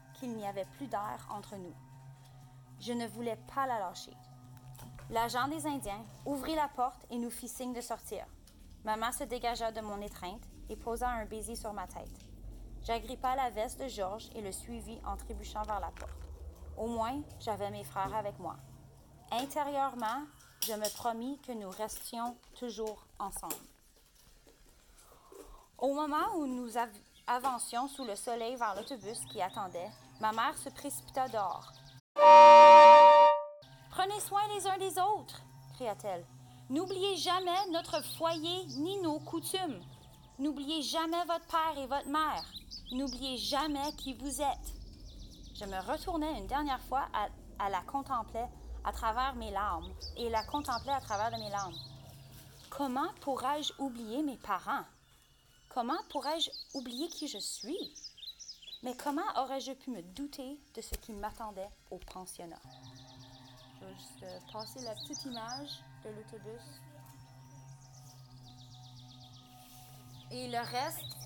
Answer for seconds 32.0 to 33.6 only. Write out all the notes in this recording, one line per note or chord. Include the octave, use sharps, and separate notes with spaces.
D5 A#5